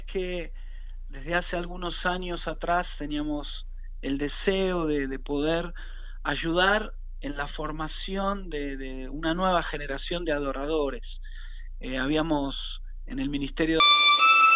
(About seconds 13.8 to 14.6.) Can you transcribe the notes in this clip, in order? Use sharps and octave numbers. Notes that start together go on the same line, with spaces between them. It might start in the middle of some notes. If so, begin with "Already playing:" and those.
Already playing: D6
E6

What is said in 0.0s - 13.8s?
que desde hace algunos años atrás teníamos el deseo de, poder ayudar en la formación de, una nueva generación de adoradores. Eh, habíamos en el Ministerio